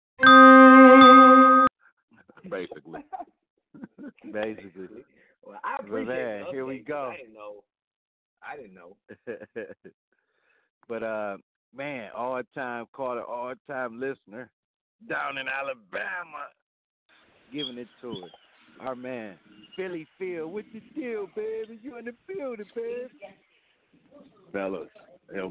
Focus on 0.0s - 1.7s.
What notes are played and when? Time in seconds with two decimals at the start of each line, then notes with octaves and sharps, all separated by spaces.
0.23 C4 D#6 G6
1.01 D#6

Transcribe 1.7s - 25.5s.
Basically. Basically. Well, I Well, appreciate man, here we go. I didn't know. I didn't know. but uh, man, all time caller, all time listener down in Alabama, giving it to us. Our man, Philly Phil, with the deal, baby? You in the building, baby? Fellas, L